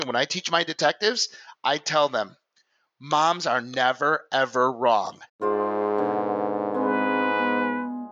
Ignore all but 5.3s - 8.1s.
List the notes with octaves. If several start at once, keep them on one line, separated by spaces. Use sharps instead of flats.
G#2 F4 G#4 C5 D5
B2 D3
G#3 C4 B4
B3